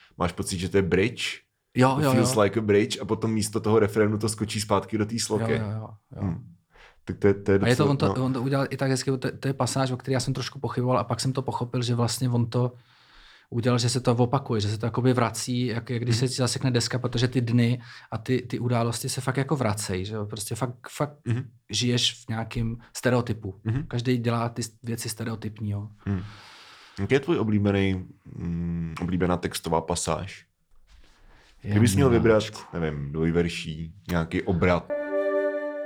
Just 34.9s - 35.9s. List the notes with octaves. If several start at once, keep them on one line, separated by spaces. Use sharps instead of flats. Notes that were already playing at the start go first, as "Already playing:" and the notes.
Already playing: D4 D5
G4
D4
D4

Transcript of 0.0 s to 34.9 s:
máš pocit, že to je bridge, jo, jo, feels jo. like a bridge a potom místo toho refrénu to skočí zpátky do té sloky. Jo, jo, jo, jo. Hmm. Tak to je, to je docela, a je to, on, to, no. on to udělal i tak hezky, to, to je pasáž, o který já jsem trošku pochyboval a pak jsem to pochopil, že vlastně on to udělal, že se to opakuje, že se to jakoby vrací, jak, jak když se zasekne deska, protože ty dny a ty, ty události se fakt jako vracejí, že prostě fakt, fakt mm-hmm. žiješ v nějakém stereotypu. Mm-hmm. Každý dělá ty věci stereotypní. Jo. Mm. Jaký je tvůj oblíbený, mm, oblíbená textová pasáž? Kdybys měl vybrat, nevím, dvojverší, nějaký obrat.